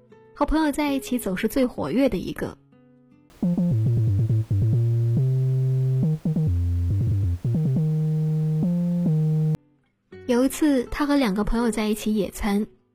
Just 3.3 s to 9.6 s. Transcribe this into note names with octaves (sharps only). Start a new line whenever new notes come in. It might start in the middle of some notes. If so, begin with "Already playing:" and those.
F3
F3
A2
A#2
A2
G2
A2
A2
G2
A2
A#2
C3
D#3
D#3
D#3
F2
G2
A2
F2
G2
F2
A#2
D#3
C3
D#3
F3
D#3